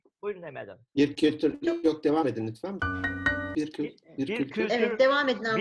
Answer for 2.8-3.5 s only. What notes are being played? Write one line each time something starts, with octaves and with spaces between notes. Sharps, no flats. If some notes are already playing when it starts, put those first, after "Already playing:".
F#2 D6 F#6
F#6 A#6
D4 F#6 A#6